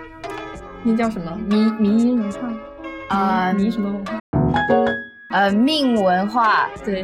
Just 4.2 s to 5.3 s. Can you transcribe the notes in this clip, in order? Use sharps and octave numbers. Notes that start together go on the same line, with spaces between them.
E1 D2
G#5 G#6
A#3 G#4 C#5 F#5
G#6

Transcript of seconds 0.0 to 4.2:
那叫什么迷迷音文化啊迷什么文化？